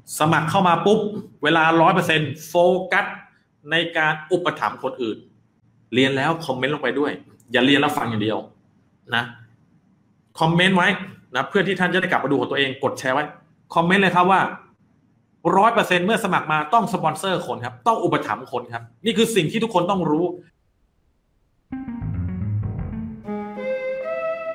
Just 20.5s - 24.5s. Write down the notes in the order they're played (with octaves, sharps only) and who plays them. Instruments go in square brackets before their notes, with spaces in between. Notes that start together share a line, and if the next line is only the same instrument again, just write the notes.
[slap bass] C4
A#3
G#1
F2
F#3
G#2
E1
E1
A3
[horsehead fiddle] G#3
C5
E5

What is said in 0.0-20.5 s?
สมัครเข้ามาปุ๊บเวลาร้อยเปอร์เซ็นโฟกัสในการอุปถัมภ์คนอื่นเรียนแล้วคอมเมนต์ลงไปด้วยอย่าเรียนแล้วฟังอย่างเดียวนะคอมเมนต์ไว้นะเพื่อที่ท่านจะได้กลับมาดูของตัวเองกดแชร์ไว้คอมเมนต์เลยครับว่าร้อยเปอร์เซ็นต์เมื่อสมัครมาต้องสปอนเซอร์คนครับ ต้องอุปถัมภ์คนครับ นี่คือสิ่งที่ทุกคนต้องรู้